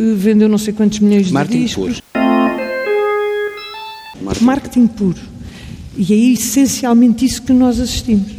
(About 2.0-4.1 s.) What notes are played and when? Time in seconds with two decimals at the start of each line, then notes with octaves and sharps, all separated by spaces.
2.15 A3 C4 F4 D#5
2.58 C5
2.86 G#4
3.57 E6
3.74 A5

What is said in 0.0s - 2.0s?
vendeu não sei quantos milhões marketing de discos.